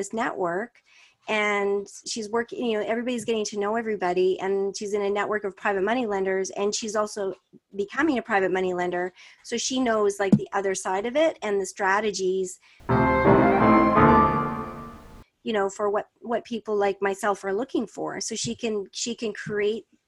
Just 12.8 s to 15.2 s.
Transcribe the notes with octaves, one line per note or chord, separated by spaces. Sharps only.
D2 C3 F3 C5
C2 C3 D#3 G3 D5
D#5
F5
G5
A1 A2 A3 C4 D#4 C6
F1 D#2 D3 F3 A3 D#6
D6